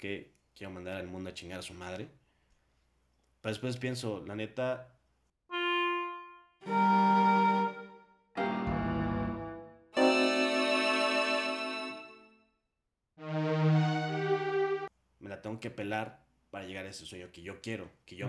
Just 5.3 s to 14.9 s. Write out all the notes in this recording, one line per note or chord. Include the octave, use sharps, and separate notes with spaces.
F4
G3 A#4
G2 A#2 C#4 G4 A#4 F5
G#1 D2 E3
A3 C4 D#4 F#4 D5 E6
D#3
F#5
G4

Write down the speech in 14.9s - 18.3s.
me la tengo que pelar para llegar a ese sueño que yo quiero, que yo